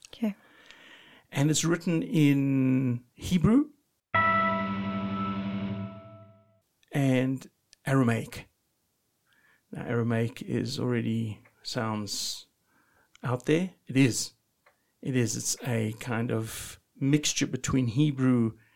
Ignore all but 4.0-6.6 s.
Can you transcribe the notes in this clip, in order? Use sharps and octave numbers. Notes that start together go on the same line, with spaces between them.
G#2 G3 E5 B5